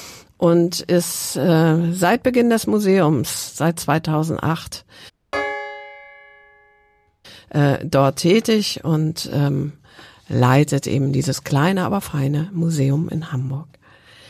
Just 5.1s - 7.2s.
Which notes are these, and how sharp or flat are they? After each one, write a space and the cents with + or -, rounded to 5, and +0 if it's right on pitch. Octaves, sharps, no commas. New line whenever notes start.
G#4 +0 C#5 +30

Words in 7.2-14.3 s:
äh, dort tätig und ähm, leitet eben dieses kleine, aber feine Museum in Hamburg.